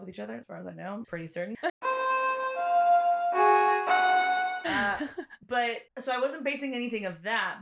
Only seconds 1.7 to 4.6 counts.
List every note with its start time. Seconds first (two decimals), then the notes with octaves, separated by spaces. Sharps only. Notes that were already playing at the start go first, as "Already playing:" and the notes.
1.83 C5
2.57 F5
3.33 F#4 G#4
3.87 F#5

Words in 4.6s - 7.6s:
Uh, but so I wasn't basing anything of that.